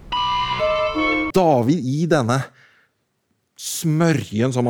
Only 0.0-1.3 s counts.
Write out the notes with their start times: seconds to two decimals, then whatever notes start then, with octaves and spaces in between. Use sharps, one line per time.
0.13 B1 B5 C6 D6
0.60 A4 D#5
0.94 D#4 F4 C5 C#6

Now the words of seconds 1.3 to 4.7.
David i denne smørjen som